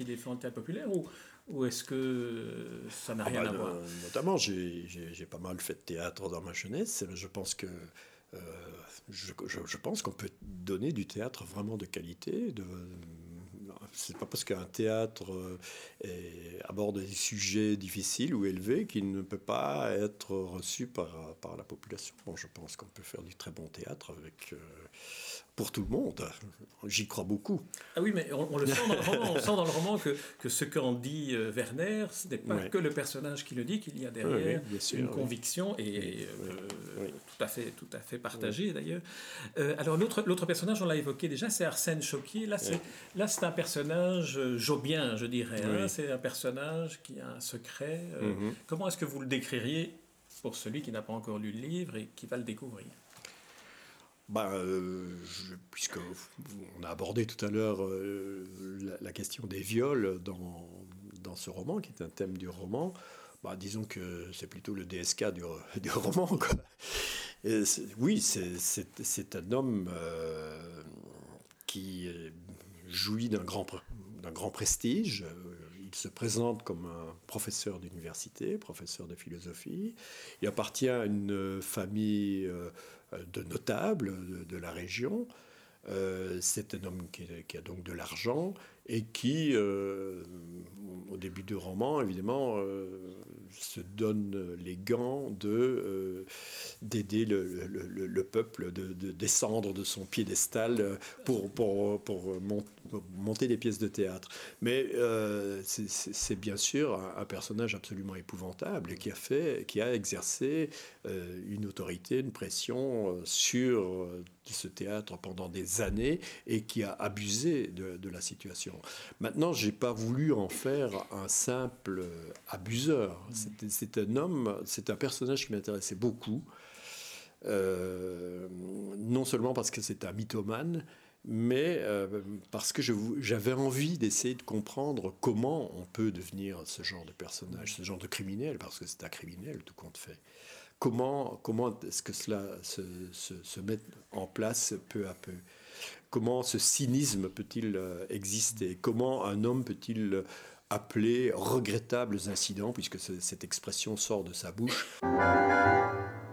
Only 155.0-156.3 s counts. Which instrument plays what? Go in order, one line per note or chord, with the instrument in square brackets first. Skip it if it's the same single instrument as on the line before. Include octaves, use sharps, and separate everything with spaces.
[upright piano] F2 [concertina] G4
[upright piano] F#2
[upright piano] F2 [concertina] B4 D5 F5 G#5
[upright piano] G2 [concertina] G4
[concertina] B4 D5 F5 G#5
[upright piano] A2 [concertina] G4